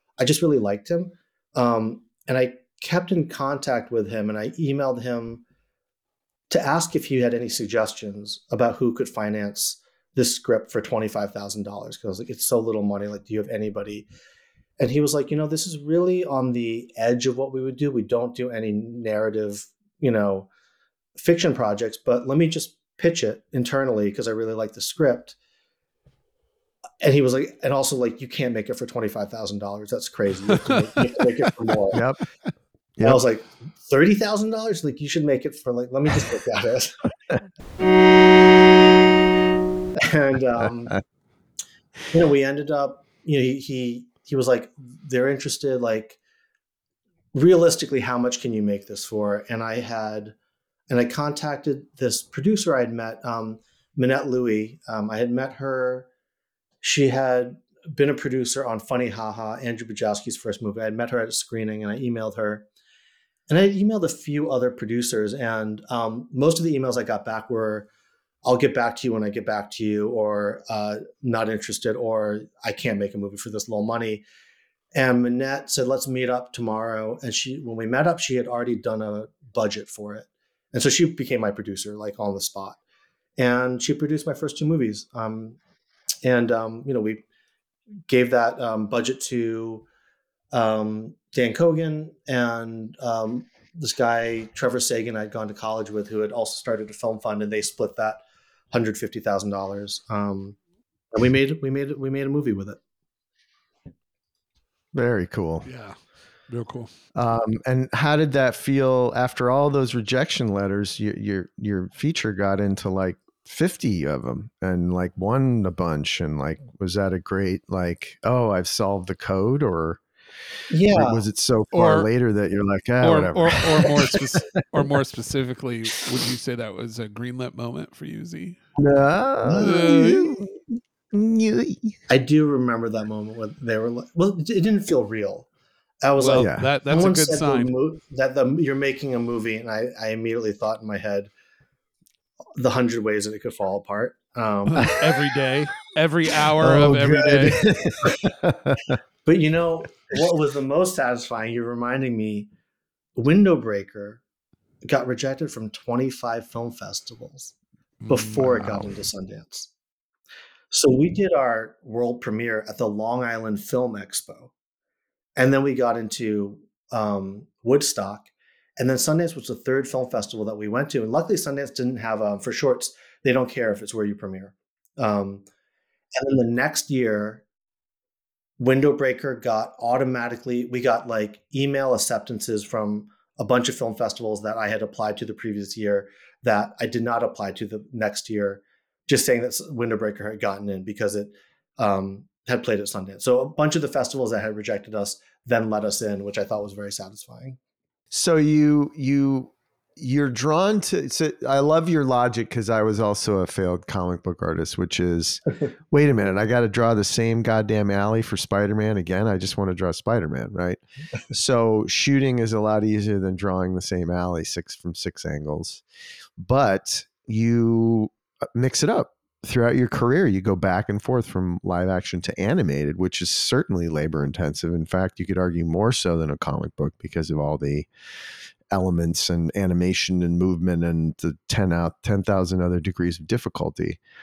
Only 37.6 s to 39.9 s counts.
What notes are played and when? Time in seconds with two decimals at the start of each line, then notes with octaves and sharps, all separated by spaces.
37.83 F#3 D#4